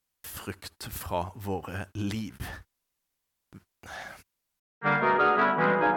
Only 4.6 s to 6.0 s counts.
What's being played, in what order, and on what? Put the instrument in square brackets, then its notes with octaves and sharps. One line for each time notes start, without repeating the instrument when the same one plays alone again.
[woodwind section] D3 G3 A#3
B2 A3 F#4 G#4 A#4
D4 G#4 F#5 D#6 F6
D3 G3 B3 C#4 D4 E4
B2 E3 G3 G#3 C4 C#4
C#3 D#4 D5 F5 G#5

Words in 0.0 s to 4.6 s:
frukt fra våre liv.